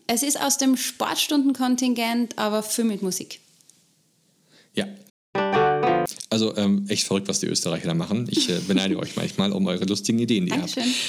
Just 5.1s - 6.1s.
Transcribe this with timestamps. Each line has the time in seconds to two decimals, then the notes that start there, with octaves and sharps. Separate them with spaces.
5.35 G3 D4
5.52 D3 F#4 D5 G5
5.83 F3 B3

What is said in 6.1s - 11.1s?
also ähm, echt verrückt, was die Österreicher da machen. Ich äh, beneide euch manchmal um eure lustigen Ideen, die ihr habt.